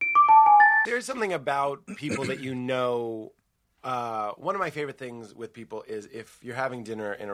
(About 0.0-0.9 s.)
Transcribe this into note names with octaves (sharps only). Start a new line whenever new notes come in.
D7
D6
A5
G#5
A6